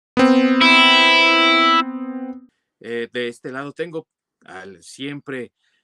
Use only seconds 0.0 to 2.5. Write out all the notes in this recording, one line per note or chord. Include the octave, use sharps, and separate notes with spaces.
B3 C4
E4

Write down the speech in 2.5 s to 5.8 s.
Eh, de este lado tengo al siempre